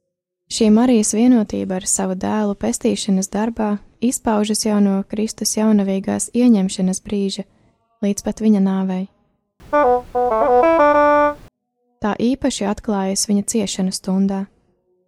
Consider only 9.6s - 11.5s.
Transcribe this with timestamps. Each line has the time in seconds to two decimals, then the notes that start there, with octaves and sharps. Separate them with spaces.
9.73 D4
9.84 B3
10.15 B3
10.31 A3
10.43 D4
10.47 B3
10.63 E4
10.79 D4
10.94 D4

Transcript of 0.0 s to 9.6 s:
Šī Marijas vienotība ar savu dēlu pestīšanas darbā izpaužas jau no Kristus jaunavīgās ieņemšanas brīža līdz pat viņa nāvei.